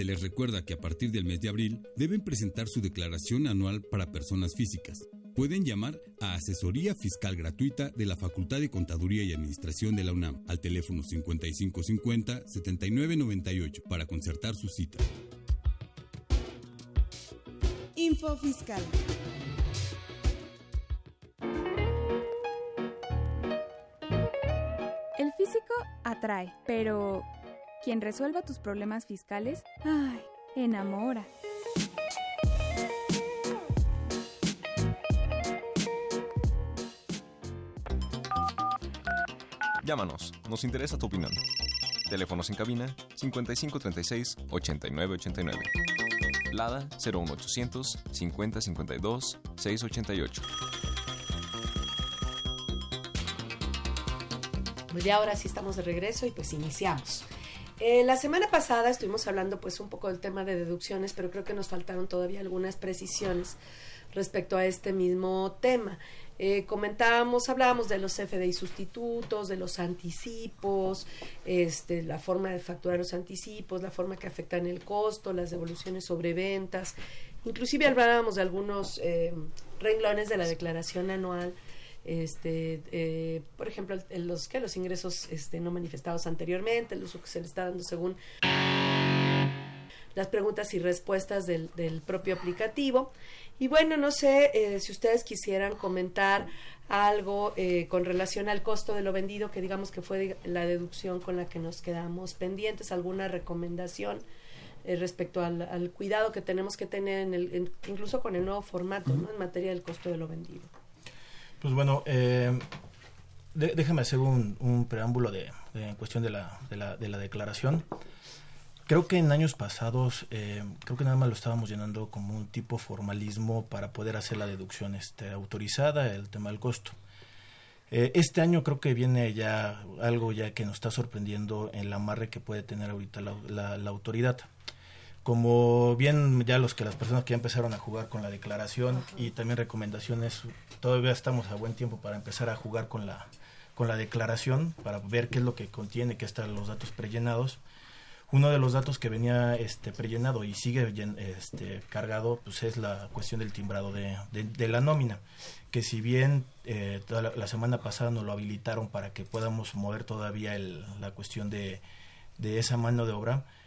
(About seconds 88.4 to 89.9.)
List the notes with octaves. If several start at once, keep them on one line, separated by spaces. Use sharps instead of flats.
C#3 F#3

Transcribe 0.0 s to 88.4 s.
les recuerda que a partir del mes de abril deben presentar su declaración anual para personas físicas. Pueden llamar a Asesoría Fiscal Gratuita de la Facultad de Contaduría y Administración de la UNAM al teléfono 5550-7998 para concertar su cita. Info Fiscal. El físico atrae, pero quien resuelva tus problemas fiscales, ay, enamora. Llámanos, nos interesa tu opinión. Teléfonos en cabina 5536 8989. Lada 01800 5052 688. Pues ya ahora sí estamos de regreso y pues iniciamos. Eh, la semana pasada estuvimos hablando pues un poco del tema de deducciones, pero creo que nos faltaron todavía algunas precisiones respecto a este mismo tema. Eh, comentábamos, hablábamos de los FDI sustitutos, de los anticipos, este, la forma de facturar los anticipos, la forma que afectan el costo, las devoluciones sobre ventas, inclusive hablábamos de algunos eh, renglones de la declaración anual este eh, por ejemplo los que los ingresos este, no manifestados anteriormente el uso que se le está dando según